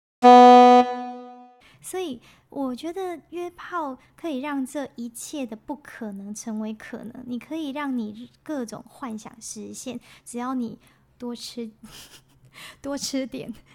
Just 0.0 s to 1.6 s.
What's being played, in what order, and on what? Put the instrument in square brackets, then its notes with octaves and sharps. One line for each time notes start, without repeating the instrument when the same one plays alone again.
[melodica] B3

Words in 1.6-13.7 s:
所以我觉得约炮可以让这一切的不可能成为可能。你可以让你各种幻想实现，只要你多吃多吃点，